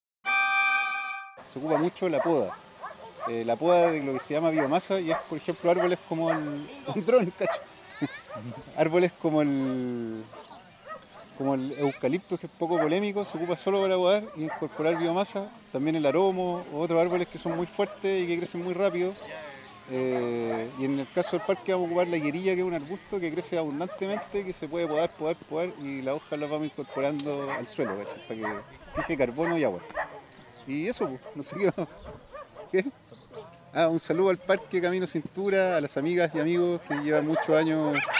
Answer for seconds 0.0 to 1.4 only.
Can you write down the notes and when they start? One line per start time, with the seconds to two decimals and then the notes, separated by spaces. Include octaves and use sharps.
0.24 G5 D6 D#6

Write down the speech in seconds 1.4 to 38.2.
Se ocupa mucho la poda. Eh, la poda de lo que se llama biomasa y es, por ejemplo, árboles como el, un dron, árboles como el como el eucalipto, que es poco polémico, se ocupa solo para podar y incorporar biomasa. También el aromo, o otros árboles que son muy fuertes y que crecen muy rápido. Eh, y en el caso del parque vamos a ocupar la higuerilla, que es un arbusto que crece abundantemente, que se puede podar, podar, podar, y las hojas las vamos incorporando al suelo, para que fije carbono y agua. Y eso, pues, no sé qué. Ah, un saludo al Parque Camino Cintura, a las amigas y amigos que llevan muchos años